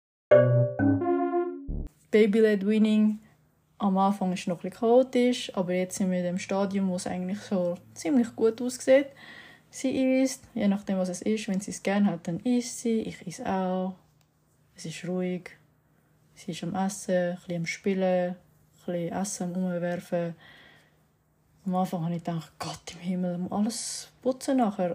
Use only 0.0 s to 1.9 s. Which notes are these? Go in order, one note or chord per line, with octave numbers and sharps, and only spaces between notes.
B2 G4 C5 D5
G#2 C#4
F4
D1